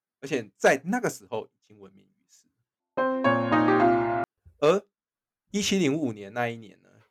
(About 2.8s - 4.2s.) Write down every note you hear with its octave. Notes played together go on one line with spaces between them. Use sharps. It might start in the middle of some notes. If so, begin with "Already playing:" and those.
C4 C5
A#2 C#5
A#2 D#4
G4
C2 F4